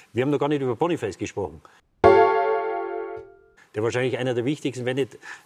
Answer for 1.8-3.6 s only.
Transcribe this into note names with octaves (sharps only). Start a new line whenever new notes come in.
F4 G4 A4 C#5 F5